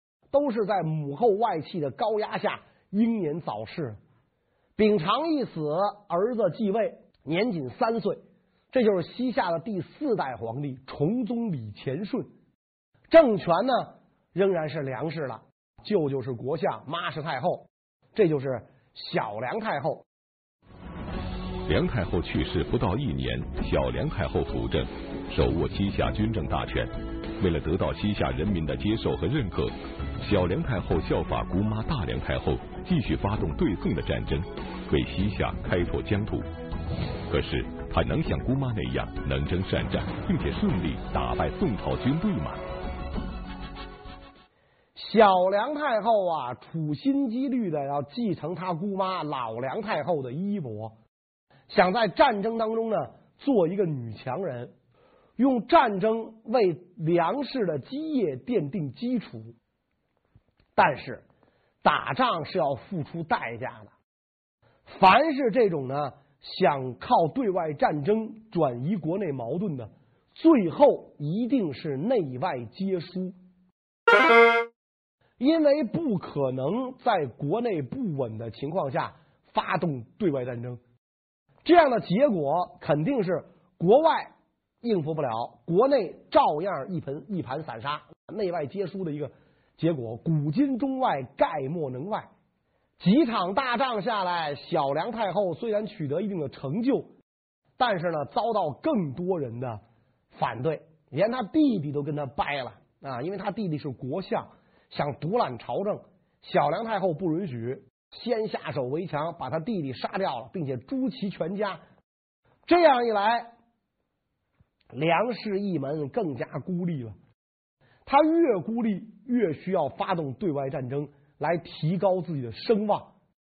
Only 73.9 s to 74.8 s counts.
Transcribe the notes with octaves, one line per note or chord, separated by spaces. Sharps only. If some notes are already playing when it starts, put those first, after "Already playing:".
A#4
G#3
C4
E4
A#3